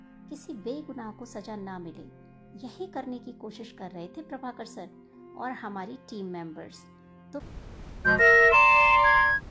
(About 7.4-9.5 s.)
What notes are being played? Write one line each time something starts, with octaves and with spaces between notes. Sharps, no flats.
B2 F3 G#3 G6
A#4 E5 A#6
D5 A#5 C6 E7
G#6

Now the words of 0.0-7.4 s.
किसी बेगुनाह को सजा ना मिले। यही करने की कोशिश कर रहे थे प्रभाकर सर और हमारी टीम मेंबर्स। तो